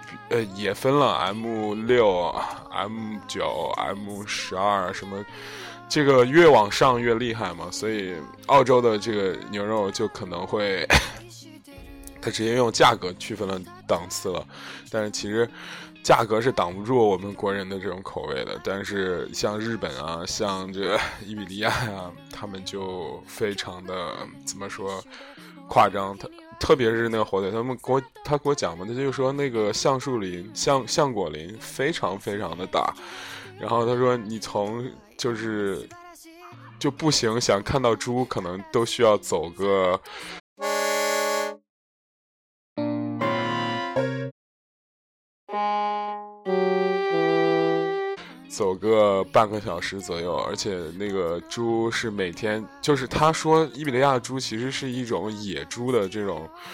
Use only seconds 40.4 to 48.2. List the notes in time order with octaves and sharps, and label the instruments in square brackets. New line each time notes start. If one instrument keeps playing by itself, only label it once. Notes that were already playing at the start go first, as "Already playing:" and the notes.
[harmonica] G#3 D4 C#5
[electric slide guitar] A#2 [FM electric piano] D4
[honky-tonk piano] G#1 G#2 [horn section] C4 F4 B5 [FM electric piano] C#5 C6
[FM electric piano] C3 [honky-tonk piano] A#4 C5 C#5
[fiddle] G#3
[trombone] F#3 [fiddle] G4
[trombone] E3